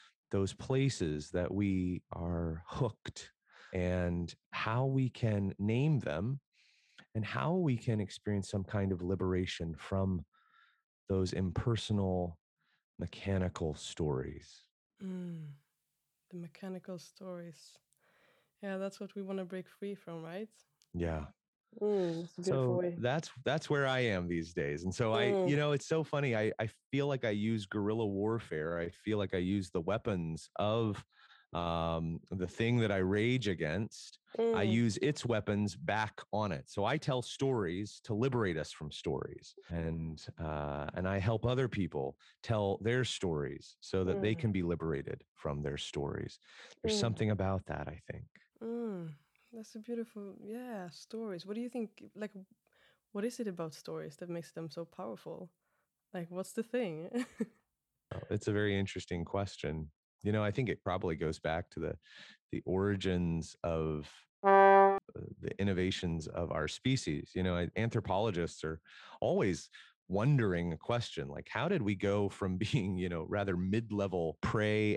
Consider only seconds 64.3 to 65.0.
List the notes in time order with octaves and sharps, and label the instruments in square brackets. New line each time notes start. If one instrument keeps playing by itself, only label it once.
[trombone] G3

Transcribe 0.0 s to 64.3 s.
those places that we are hooked and how we can name them and how we can experience some kind of liberation from those impersonal mechanical stories. Mm, the mechanical stories. Yeah that's what we want to break free from right? Yeah mm, so way. that's that's where i am these days and so mm. i you know it's so funny i i feel like i use guerrilla warfare i feel like i use the weapons of um, the thing that I rage against, mm. I use its weapons back on it. So I tell stories to liberate us from stories, and uh, and I help other people tell their stories so that mm. they can be liberated from their stories. There's mm. something about that, I think. That's a beautiful, yeah, stories. What do you think? Like, what is it about stories that makes them so powerful? Like, what's the thing? it's a very interesting question you know i think it probably goes back to the the origins of